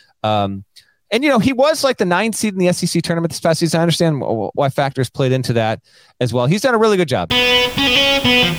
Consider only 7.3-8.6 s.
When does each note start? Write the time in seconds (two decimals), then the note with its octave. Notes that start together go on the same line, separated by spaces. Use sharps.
7.31 B3
7.78 C#4
7.87 B3
7.95 C#4
8.25 B3
8.42 F3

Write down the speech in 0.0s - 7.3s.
Um, and you know he was like the ninth seed in the SEC tournament this past season. I understand why factors played into that as well. He's done a really good job.